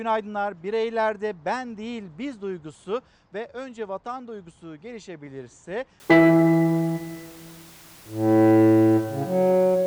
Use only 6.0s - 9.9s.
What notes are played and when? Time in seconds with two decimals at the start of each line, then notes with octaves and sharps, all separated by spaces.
6.10 E3 B4 E5 B6
8.08 A2
9.10 C#3
9.24 F#3